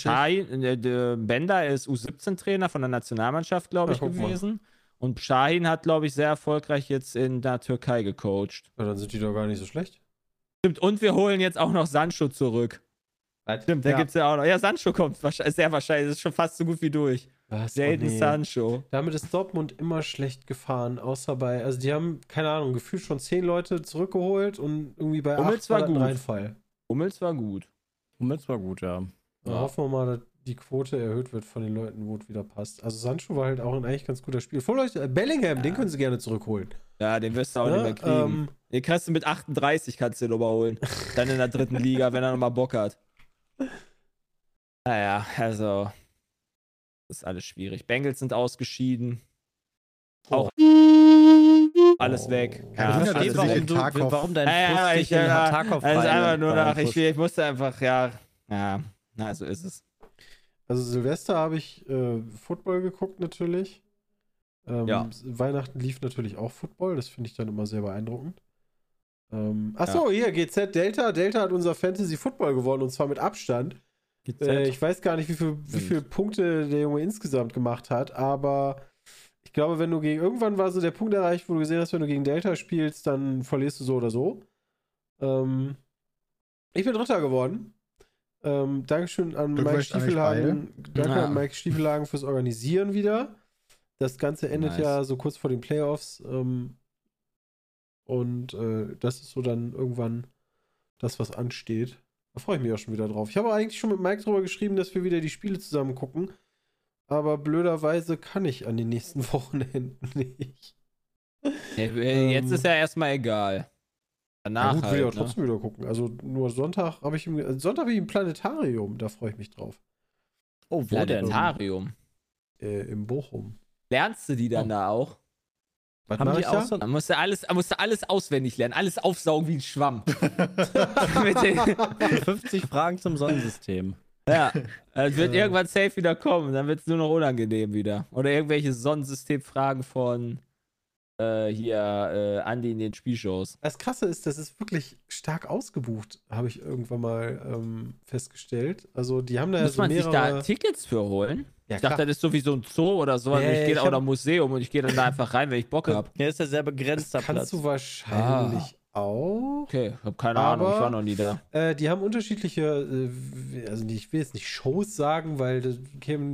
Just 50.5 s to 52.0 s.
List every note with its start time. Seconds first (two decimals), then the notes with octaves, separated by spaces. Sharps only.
50.59 D#4
51.75 F4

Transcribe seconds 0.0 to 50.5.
Shahin, äh, der Bender ist U17-Trainer von der Nationalmannschaft, glaube Ja, ich, mal. gewesen. Und Shahin hat, glaube ich, sehr erfolgreich jetzt in der Türkei gecoacht. Ja, dann sind die doch gar nicht so schlecht. Stimmt, und wir holen jetzt auch noch Sancho zurück. Stimmt, da ja. gibt's ja auch noch. Ja, Sancho kommt wahrscheinlich, sehr wahrscheinlich, ist schon fast so gut wie durch. Was? Jaden Oh, nee. Sancho. Damit ist Dortmund immer schlecht gefahren, außer bei, also die haben, keine Ahnung, gefühlt schon zehn Leute zurückgeholt und irgendwie bei Hummels war gut. Reinfall. Hummels war gut. Hummels war gut, ja. Dann Ja. hoffen wir mal, dass die Quote erhöht wird von den Leuten, wo es wieder passt. Also Sancho war halt auch ein eigentlich ganz guter Spiel. Vor euch, äh, Bellingham, den können sie gerne zurückholen. Ja, den wirst du auch Ja, nicht mehr kriegen. ähm, den kannst du mit 38, kannst du den überholen. Dann in der dritten Liga, wenn er nochmal Bock hat. Naja, also. Das ist alles schwierig. Bengals sind ausgeschieden. Auch Oh.